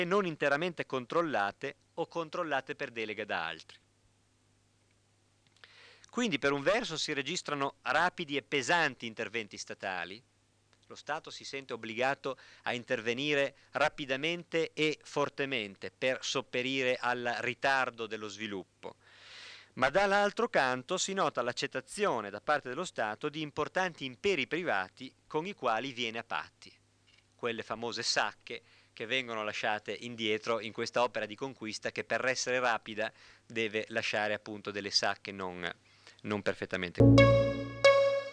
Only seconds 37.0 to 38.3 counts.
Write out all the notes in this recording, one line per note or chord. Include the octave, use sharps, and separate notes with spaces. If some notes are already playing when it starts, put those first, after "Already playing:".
Already playing: A#1 A#2 A3 C#4
C#5
C#5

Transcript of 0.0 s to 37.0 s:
non interamente controllate o controllate per delega da altri. Quindi per un verso si registrano rapidi e pesanti interventi statali, lo Stato si sente obbligato a intervenire rapidamente e fortemente per sopperire al ritardo dello sviluppo, ma dall'altro canto si nota l'accettazione da parte dello Stato di importanti imperi privati con i quali viene a patti, quelle famose sacche che vengono lasciate indietro in questa opera di conquista che per essere rapida deve lasciare appunto delle sacche non, non perfettamente